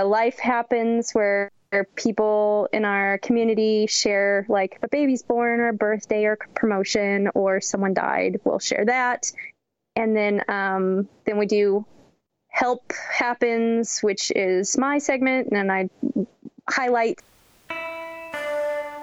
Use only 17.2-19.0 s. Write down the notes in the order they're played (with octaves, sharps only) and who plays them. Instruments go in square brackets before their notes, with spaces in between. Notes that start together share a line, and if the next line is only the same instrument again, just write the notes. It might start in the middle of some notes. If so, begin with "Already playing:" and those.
[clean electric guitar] E4
[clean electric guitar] D4 [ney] D5